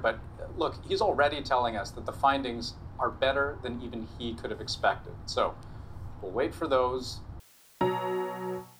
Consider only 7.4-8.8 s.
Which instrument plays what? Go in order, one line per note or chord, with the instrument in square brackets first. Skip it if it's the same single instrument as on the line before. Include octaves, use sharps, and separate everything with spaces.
[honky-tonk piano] B2 F#3 A#5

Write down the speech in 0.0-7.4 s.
But uh, look, he's already telling us that the findings are better than even he could have expected. So we'll wait for those.